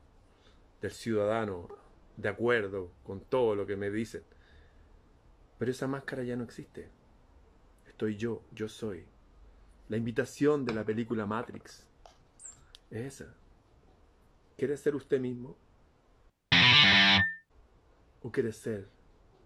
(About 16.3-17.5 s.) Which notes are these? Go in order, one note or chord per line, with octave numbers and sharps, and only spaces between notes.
F2
B2
D3
G2
G2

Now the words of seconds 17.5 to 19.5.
¿O quiere ser